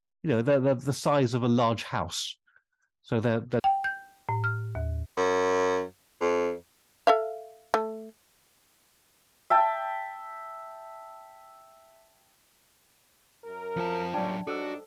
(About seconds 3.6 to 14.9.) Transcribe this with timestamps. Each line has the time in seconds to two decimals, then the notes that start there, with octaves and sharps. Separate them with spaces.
3.64 G5
3.84 G6
4.29 A2
4.44 F6
4.75 D#2
5.18 F#2
6.21 F2
7.07 A4 E5 F5
7.74 A3
9.50 E5 G5 A5
13.44 F#2 A#4
13.76 F2 F3 A5
14.14 A#2 F#3 G3 C#4 D4 D5 G5 A5
14.47 F#2 G3 D4 D#4 F#4 A4 C5 E6